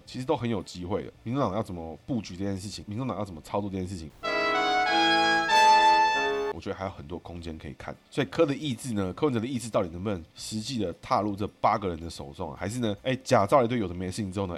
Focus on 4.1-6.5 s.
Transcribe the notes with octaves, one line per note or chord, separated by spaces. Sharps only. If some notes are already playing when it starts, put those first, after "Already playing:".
D#3 G#3 C#4 E4 E5
F#5
A2 E3 A3 E4 G#5
A2 G#3 B3 E4 A5
A5
C#3 G#3 C#4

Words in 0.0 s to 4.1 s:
其实都很有机会的。民众党要怎么布局这件事情？民众党要怎么操作这件事情？